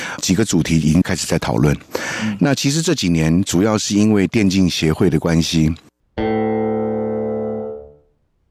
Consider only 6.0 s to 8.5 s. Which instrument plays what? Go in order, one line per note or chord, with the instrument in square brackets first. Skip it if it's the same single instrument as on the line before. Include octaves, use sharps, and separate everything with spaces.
[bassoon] D2 [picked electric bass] A2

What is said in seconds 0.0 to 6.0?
几个主题已经开始在讨论。嗯、那其实这几年主要是因为电竞协会的关系。